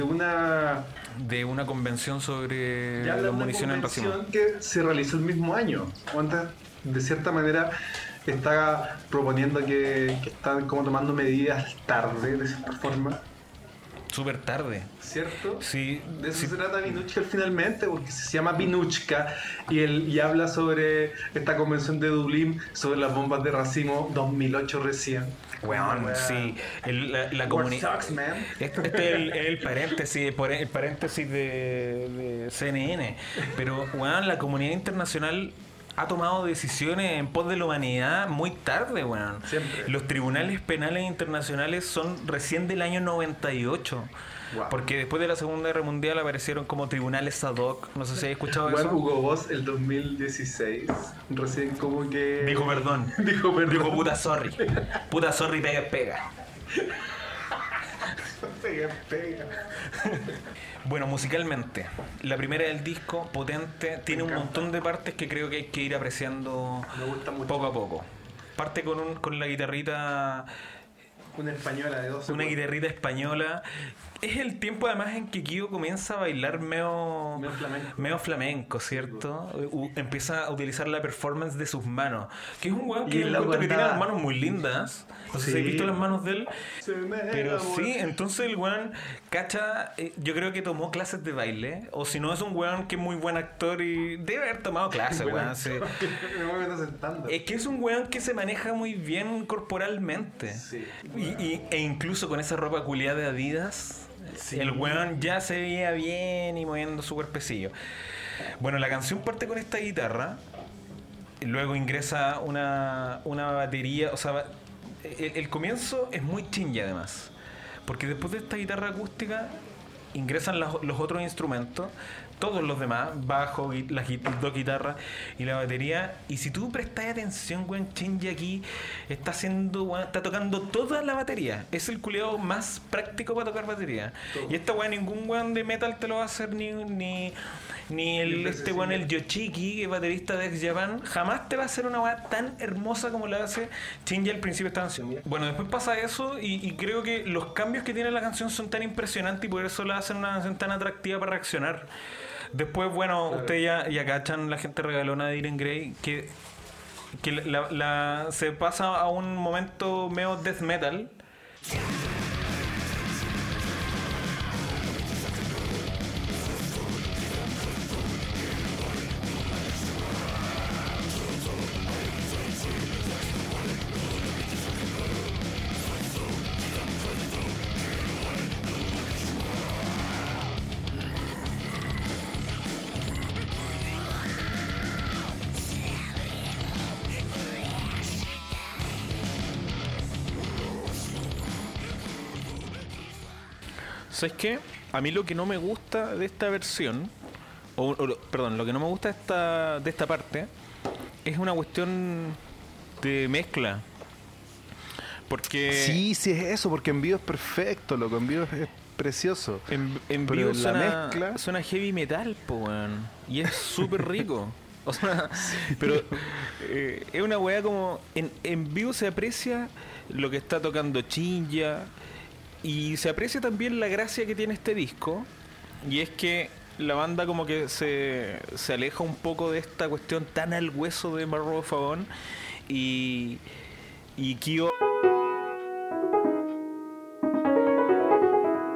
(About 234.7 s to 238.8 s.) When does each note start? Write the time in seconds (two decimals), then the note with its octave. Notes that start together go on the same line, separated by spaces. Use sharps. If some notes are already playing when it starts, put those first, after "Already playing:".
Already playing: B4
234.81 G#4
235.03 F#4
235.91 E4
236.02 F#4
236.13 G#4
236.24 D#4
237.23 D#4
237.34 D#4
237.45 C#4
237.56 A#4
237.67 C#5
237.78 B4
237.89 F#4
238.00 E4
238.11 G#4
238.22 F#4
238.33 G#4
238.44 E4
238.55 E4